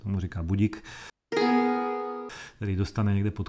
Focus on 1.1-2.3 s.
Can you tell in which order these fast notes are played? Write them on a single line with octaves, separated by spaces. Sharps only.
A#4 G#4 B3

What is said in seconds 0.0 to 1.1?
tomu říká budík,